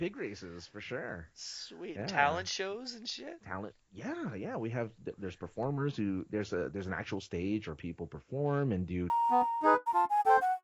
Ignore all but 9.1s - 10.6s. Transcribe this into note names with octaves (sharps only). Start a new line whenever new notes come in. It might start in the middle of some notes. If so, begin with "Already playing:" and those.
Already playing: A#5
B3
D#4 G#4 B4
A#5
F4 A5
G#5
A4 C5 G5
F#5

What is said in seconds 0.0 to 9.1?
big races for sure. sweet Yeah. talent shows and shit. Talent. Yeah, yeah. We have there's performers who there's a there's an actual stage where people perform and do